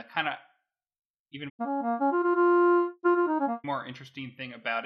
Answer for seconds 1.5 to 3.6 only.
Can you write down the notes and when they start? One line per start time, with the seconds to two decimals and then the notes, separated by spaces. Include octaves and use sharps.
1.60 A#3
1.65 C#4
1.82 A#3
2.00 C#4
2.12 F4
2.23 F4
2.35 F4
3.05 F4
3.16 F4
3.27 D#4
3.40 C#4
3.48 A#3